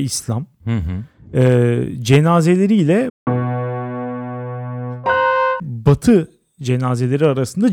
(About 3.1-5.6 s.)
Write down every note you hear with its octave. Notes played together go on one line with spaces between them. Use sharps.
B2
C5 A#5 F#6